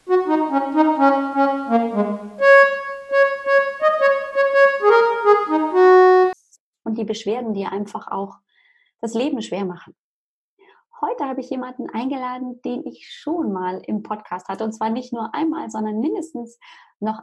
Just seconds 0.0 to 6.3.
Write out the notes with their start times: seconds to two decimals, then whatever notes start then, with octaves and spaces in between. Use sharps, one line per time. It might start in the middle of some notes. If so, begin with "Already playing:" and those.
0.09 F#4
0.28 D#4
0.51 C#4
0.74 D#4
0.98 C#4
1.34 C#4
1.69 A#3
1.94 G#3
2.41 C#5
3.12 C#5
3.47 C#5
3.82 D#5
4.01 C#5
4.36 C#5
4.54 C#5
4.82 G#4
4.89 A#4
5.25 G#4
5.49 D#4
5.73 F#4